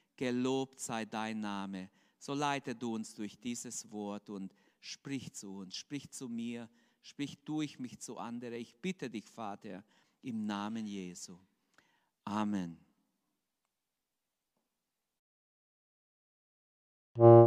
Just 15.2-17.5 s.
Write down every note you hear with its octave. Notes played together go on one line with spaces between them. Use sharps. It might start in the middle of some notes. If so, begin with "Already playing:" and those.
A#2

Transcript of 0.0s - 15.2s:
Gelobt sei dein Name. So leite du uns durch dieses Wort und sprich zu uns, sprich zu mir, sprich durch mich zu anderen. Ich bitte dich, Vater, im Namen Jesu. Amen.